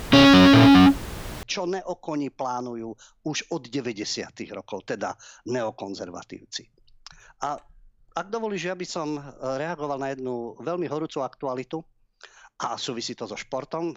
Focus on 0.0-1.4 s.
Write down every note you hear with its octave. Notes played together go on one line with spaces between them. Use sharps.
B2 C#4
F#3
A#2
F#3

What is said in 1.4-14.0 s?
čo neokoni plánujú už od 90. rokov, teda neokonzervatívci. A ak dovolíš, ja by som reagoval na jednu veľmi horúcu aktualitu a súvisí to so športom.